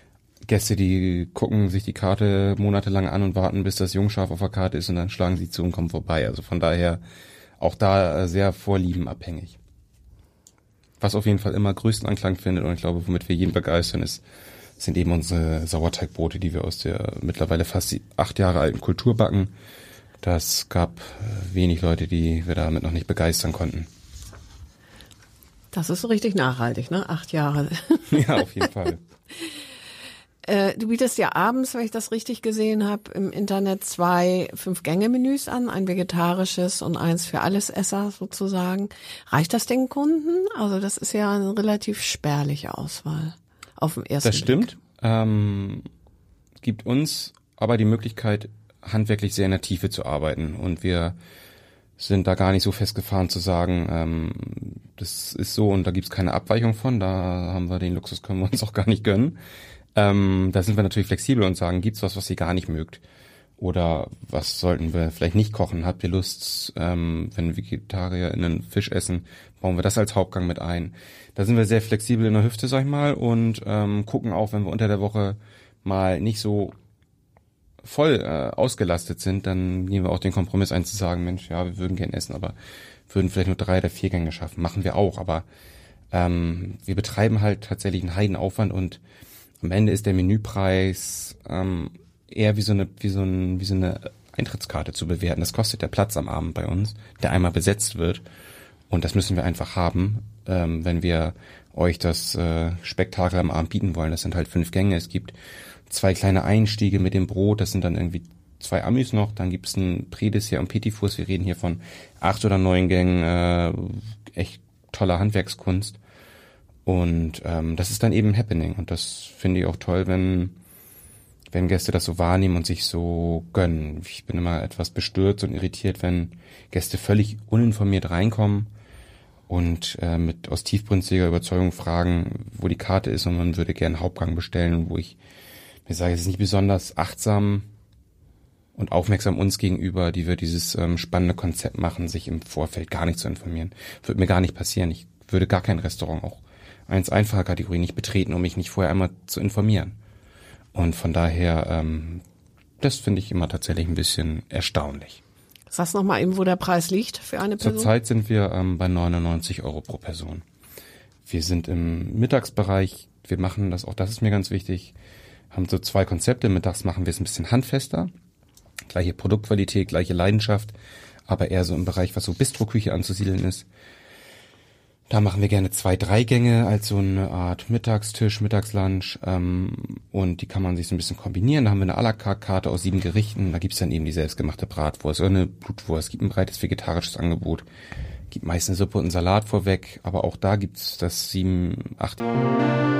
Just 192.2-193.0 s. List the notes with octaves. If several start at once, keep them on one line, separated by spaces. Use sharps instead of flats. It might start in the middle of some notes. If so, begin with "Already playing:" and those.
Already playing: A#2 A#3
C3
D4